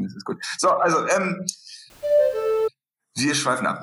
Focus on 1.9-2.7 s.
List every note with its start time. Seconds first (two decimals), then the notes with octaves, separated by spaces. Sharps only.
2.03 D5
2.18 C5
2.33 A4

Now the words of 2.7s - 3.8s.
wir schweifen ab.